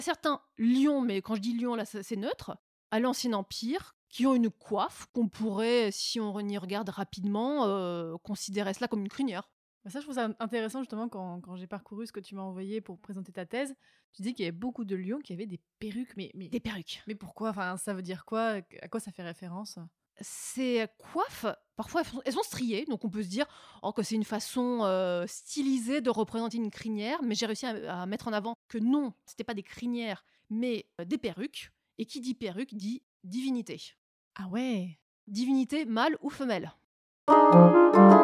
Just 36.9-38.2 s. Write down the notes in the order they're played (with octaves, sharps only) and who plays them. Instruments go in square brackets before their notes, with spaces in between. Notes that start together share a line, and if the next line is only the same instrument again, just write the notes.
[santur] D4 D#4 G#4
[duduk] F3 [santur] G#5
[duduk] F4
[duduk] G3 [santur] F4 A4
[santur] D4 E4 G#4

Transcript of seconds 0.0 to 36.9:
certains lions, mais quand je dis lions là, c'est neutre, à l'Ancien Empire, qui ont une coiffe qu'on pourrait, si on y regarde rapidement, euh, considérer cela comme une crinière. Bah ça, je trouve ça intéressant justement quand, quand j'ai parcouru ce que tu m'as envoyé pour présenter ta thèse. Tu dis qu'il y avait beaucoup de lions qui avaient des perruques, mais, mais, Des perruques. mais pourquoi? Enfin, ça veut dire quoi? À quoi ça fait référence? Ces coiffes, parfois elles sont, elles sont striées, donc on peut se dire oh, que c'est une façon euh, stylisée de représenter une crinière, mais j'ai réussi à, à mettre en avant que non, c'était pas des crinières, mais euh, des perruques. Et qui dit perruque dit divinité. Ah ouais Divinité mâle ou femelle.